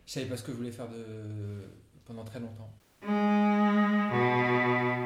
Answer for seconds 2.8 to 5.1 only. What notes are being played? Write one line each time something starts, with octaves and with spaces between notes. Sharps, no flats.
G#3
B2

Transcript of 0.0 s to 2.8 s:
savais pas ce que je voulais faire de... pendant très longtemps.